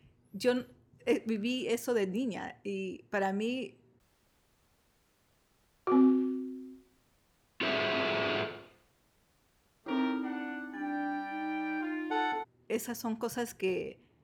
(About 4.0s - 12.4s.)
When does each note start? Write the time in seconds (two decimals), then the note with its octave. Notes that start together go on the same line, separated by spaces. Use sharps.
5.87 C4 F#4
7.61 F4 F#4 G#4 A4 C5 E5
9.86 A3 C4 D#4 E4 G4 A#4
10.23 D4 F#5
10.74 G3 D4 G5 A6
11.30 D#4
11.81 F4
12.11 A4 F#5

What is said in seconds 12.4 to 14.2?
esas son cosas que